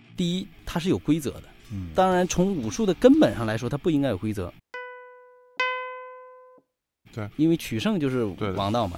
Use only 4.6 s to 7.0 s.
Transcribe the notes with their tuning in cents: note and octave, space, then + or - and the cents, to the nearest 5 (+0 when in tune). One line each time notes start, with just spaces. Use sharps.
B4 +10
B4 +45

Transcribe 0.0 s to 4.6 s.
第一，它是有规则的。嗯当然，从武术的根本上来说，它不应该有规则。